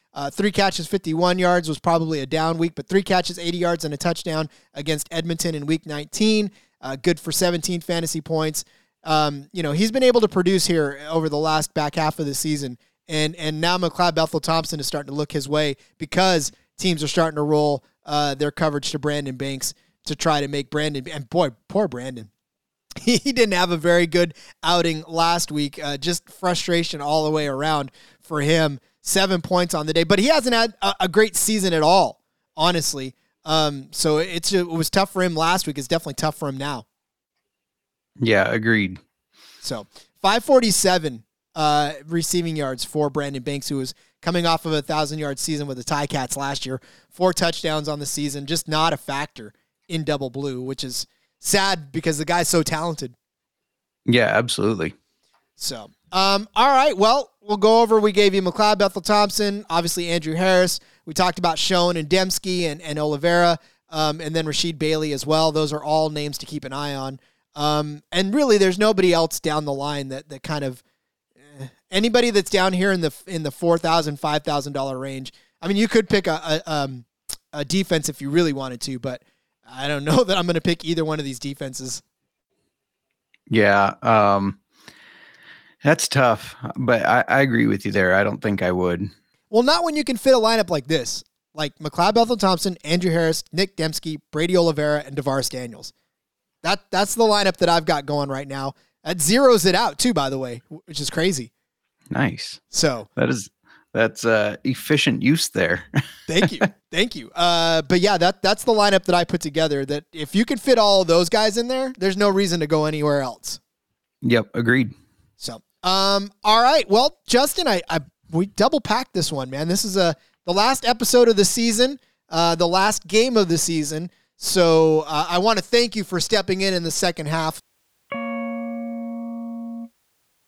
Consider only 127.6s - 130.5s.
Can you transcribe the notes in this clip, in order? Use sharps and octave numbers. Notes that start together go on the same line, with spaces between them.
A#3 C#5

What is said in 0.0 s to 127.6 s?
Uh, three catches, 51 yards was probably a down week, but three catches, 80 yards, and a touchdown against Edmonton in week 19. Uh, good for 17 fantasy points. Um, you know, he's been able to produce here over the last back half of the season and and now McLeod Bethel Thompson is starting to look his way because teams are starting to roll uh, their coverage to Brandon Banks to try to make Brandon and boy, poor Brandon. He didn't have a very good outing last week. Uh, just frustration all the way around for him. Seven points on the day, but he hasn't had a, a great season at all, honestly. Um, so it's it was tough for him last week. It's definitely tough for him now. Yeah, agreed. So 547 uh, receiving yards for Brandon Banks, who was coming off of a thousand yard season with the Ticats last year. Four touchdowns on the season, just not a factor in double blue, which is sad because the guy's so talented. Yeah, absolutely. So, um, all right. Well, we'll go over. We gave you McLeod Bethel Thompson, obviously Andrew Harris. We talked about Schoen and Demski and, and Oliveira, um, and then Rasheed Bailey as well. Those are all names to keep an eye on. Um, and really, there's nobody else down the line that that kind of eh, anybody that's down here in the in the four thousand five thousand dollar range. I mean, you could pick a, a um a defense if you really wanted to, but I don't know that I'm going to pick either one of these defenses. Yeah, um, that's tough, but I, I agree with you there. I don't think I would. Well, not when you can fit a lineup like this, like McLeod Bethel Thompson, Andrew Harris, Nic Demski, Brady Oliveira, and DaVaris Daniels. That that's the lineup that I've got going right now. That zeroes it out too, by the way, which is crazy. Nice. So That is that's uh, efficient use there. thank you, thank you. Uh, but yeah, that that's the lineup that I put together. That if you can fit all of those guys in there, there's no reason to go anywhere else. yep, agreed. So, um, all right. Well, Justin, I, I we double packed this one, man. This is a the last episode of the season, uh, the last game of the season. So uh, I want to thank you for stepping in in the second half.